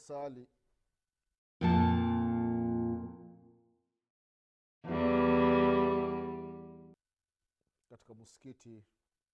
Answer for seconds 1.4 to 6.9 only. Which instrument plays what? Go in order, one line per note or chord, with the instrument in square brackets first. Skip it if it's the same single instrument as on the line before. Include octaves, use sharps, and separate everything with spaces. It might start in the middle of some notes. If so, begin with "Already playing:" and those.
[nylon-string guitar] F2 A#2 A5
[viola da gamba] E2 G3